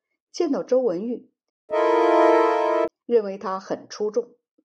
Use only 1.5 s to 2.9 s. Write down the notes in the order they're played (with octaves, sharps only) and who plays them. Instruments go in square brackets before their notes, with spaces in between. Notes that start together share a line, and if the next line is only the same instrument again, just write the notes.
[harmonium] E4 F4 A4 A#4 D#5 E5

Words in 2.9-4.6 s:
认为他很出众，